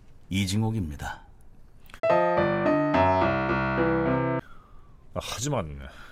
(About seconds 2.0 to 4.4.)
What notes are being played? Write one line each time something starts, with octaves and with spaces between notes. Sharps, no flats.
E5
F3 D#5
G1 D5
D3 D#5
F#2 E5
C2
C2
E3
C3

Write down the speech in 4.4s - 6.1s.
하지만